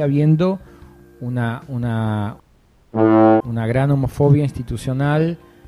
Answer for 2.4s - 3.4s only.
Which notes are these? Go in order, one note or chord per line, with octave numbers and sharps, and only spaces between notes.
A2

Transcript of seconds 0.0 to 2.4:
habiendo una, una,